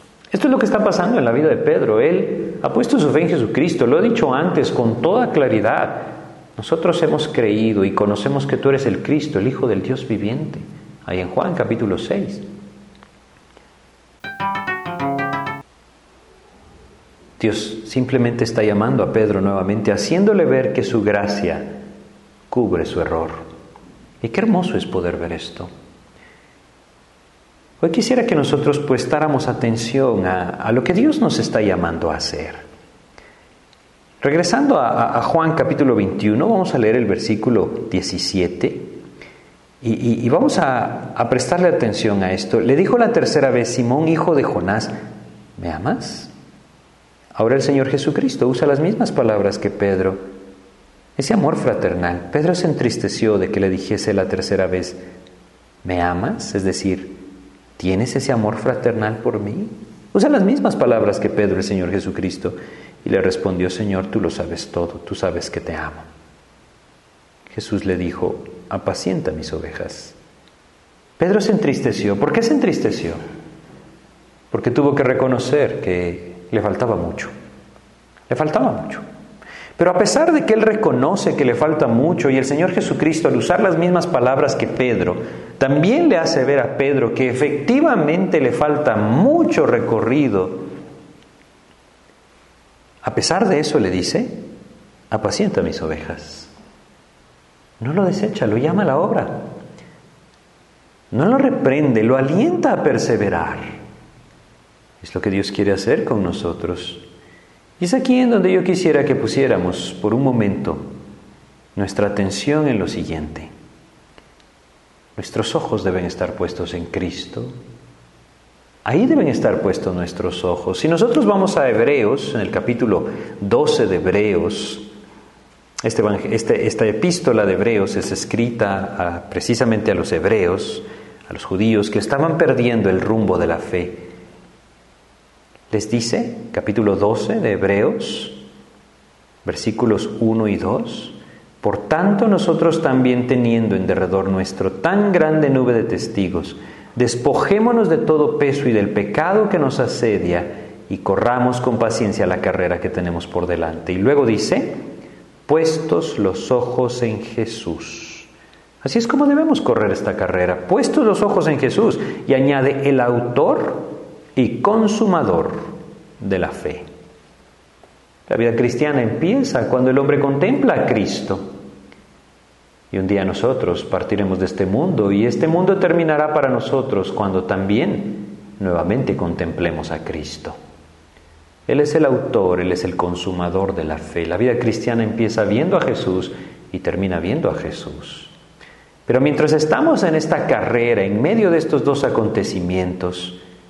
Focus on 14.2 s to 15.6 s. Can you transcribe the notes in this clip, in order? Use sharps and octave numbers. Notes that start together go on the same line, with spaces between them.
G5
G3
A4
F#4
F3
C#3
G4
E4
A4